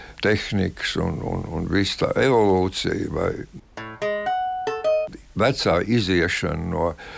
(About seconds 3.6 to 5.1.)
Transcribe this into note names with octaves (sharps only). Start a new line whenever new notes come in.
A2
G#3
F#5
A4
D#5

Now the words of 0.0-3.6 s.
tehnikas un, un, un viss tā evolūcija vai